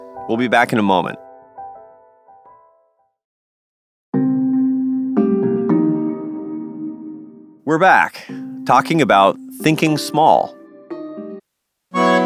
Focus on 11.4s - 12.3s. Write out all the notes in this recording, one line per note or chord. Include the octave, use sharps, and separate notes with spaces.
F#3 B3 E4 C#5 C#6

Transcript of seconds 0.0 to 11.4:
We'll be back in a moment. We're back talking about thinking small.